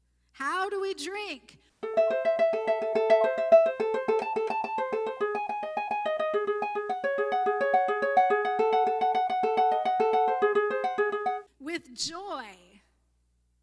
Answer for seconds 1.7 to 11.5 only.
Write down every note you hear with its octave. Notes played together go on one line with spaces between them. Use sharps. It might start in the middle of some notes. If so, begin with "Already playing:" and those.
A4
E5
C5
E5
E5
A4
E5
A4
A4
E5
C5
E5
E5
C5
A4
C5
A4
A5
A4
A5
A5
C5
A4
C5
G#4
G#5
G#5
D#5
G#5
G#5
D#5
D#5
G#4
G#4
G#5
G#4
F#5
C#5
G#4
F#5
G#4
C#5
F#5
G#4
C#5
F#5
G#4
F#5
A4
F#5
A4
F#5
F#5
F#5
A4
F#5
D#5
F#5
A4
F#5
C5
G#4
G#4
C5
F#5
G#4
G#4
F#5